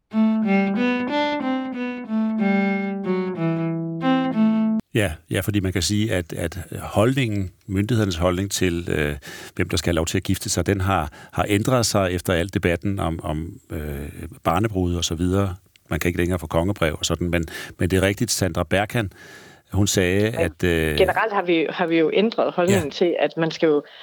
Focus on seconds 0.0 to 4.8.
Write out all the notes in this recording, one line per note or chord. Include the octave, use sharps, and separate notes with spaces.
A3
G3
B3
D4
C4
B3
A3
G3
F#3
E3
C4
A3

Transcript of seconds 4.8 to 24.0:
Ja, ja fordi man kan sige, at, at holdningen, myndighedernes holdning til, øh, hvem der skal have lov til at gifte sig, den har, har ændret sig efter al debatten om, om øh, barnebrud og så videre. Man kan ikke længere få kongebrev og sådan, men, men det er rigtigt, Sandra Berkan, hun sagde, ja. at... Øh... Generelt har vi, har vi jo ændret holdningen ja. til, at man skal jo